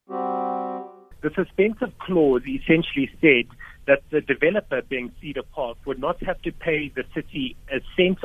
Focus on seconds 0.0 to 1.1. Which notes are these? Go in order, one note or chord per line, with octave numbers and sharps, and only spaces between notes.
G3 C4 F#4 G4